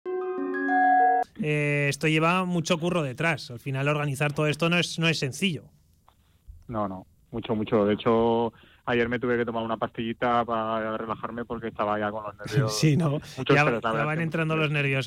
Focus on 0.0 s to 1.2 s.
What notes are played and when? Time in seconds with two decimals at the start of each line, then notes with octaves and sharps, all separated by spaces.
0.06 F#4
0.21 D#6
0.38 C#4
0.54 G#6
0.68 F#5
0.83 F5
1.00 A#4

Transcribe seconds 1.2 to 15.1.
eh, esto lleva mucho curro detrás. Al final organizar todo esto no es, no es sencillo. No, no, mucho, mucho. De hecho, ayer me tuve que tomar una pastillita para relajarme porque estaba ya con los nervios. Sí, ¿no? Mucho ya, estrés, ya van entrando los nervios.